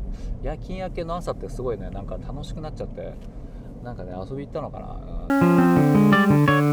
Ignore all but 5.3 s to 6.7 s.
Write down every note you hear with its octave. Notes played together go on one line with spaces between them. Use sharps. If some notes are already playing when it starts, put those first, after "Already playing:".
Already playing: C#4
F3
C4
D3
G#3
G3 D5
D3
D3 C#5